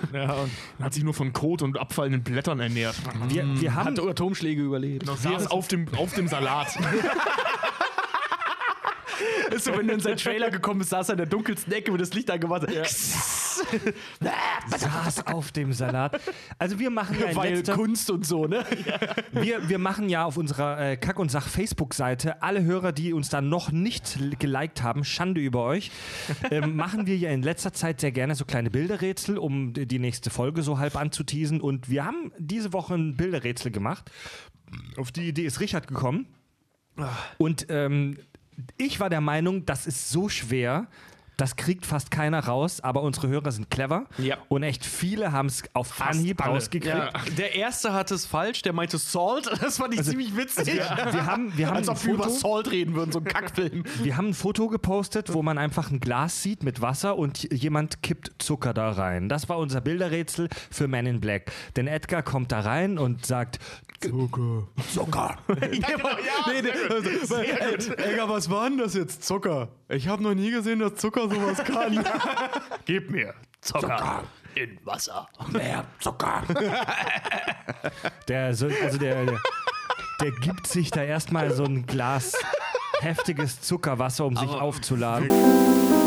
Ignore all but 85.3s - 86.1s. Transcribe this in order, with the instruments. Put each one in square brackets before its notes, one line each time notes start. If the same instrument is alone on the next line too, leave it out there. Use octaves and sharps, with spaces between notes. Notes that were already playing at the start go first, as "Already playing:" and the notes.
Already playing: [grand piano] G3 B3 E4 G4
[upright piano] C4
C4
D#4